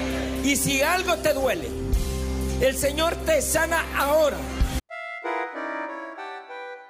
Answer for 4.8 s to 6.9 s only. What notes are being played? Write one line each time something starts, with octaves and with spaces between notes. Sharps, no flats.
E5 F5
E4 F4 G#4 A#4 B4 F#5
C#4 D#4 E4 D5
E4 C#5
G4 F#5 G5 A5
B4 G5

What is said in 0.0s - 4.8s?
Y si algo te duele, el Señor te sana ahora.